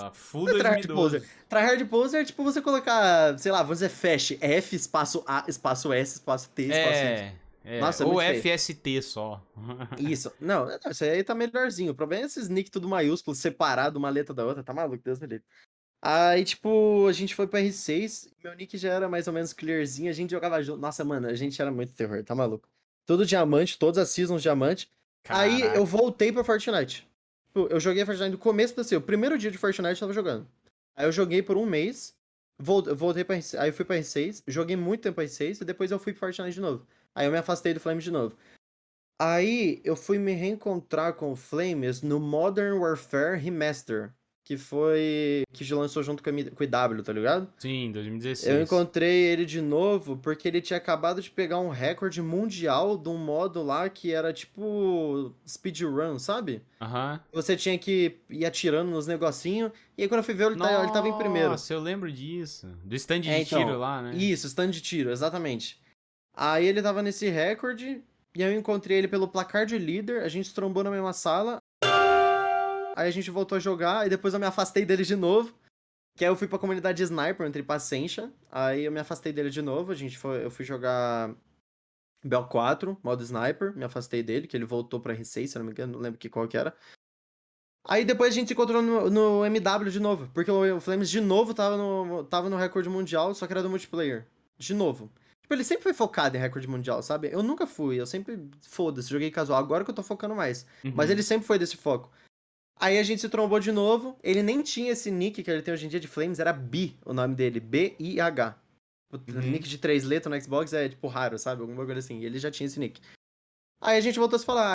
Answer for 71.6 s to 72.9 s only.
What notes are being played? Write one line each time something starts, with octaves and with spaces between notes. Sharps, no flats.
G4 F5